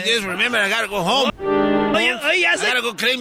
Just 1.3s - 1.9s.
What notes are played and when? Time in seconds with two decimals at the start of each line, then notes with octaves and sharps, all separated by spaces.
1.41 D#3 G#3 D4 G4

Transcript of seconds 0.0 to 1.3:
just remember I gotta go home.